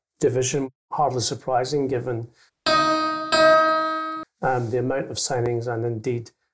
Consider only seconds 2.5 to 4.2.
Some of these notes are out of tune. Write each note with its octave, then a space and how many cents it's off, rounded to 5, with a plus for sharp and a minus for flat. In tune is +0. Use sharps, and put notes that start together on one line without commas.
D#4 +10
D#4 +30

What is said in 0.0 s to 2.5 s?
division. Hardly surprising given